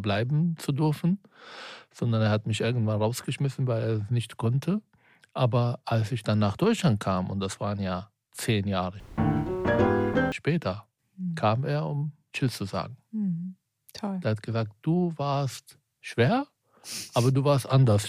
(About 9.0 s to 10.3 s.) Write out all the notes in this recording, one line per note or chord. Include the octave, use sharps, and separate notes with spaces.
D#2 A2 D3
F#3
B1 A#3 D5 G#6
G#2 B3 F4 G4
E1 C4 G6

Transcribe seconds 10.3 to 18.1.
später, mhm. kam er, um Tschüss zu sagen. Mhm. Toll. Er hat gesagt, du warst schwer, aber du warst anders